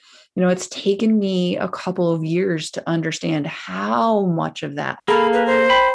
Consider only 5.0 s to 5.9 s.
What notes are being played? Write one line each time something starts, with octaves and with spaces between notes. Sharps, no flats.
A#3 G#4 A4 F5 B5
B4
C5
G5 B5